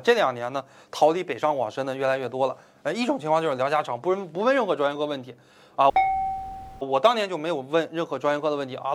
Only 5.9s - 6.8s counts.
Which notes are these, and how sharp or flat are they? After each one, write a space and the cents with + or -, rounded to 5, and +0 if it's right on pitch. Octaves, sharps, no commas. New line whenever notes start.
G5 -35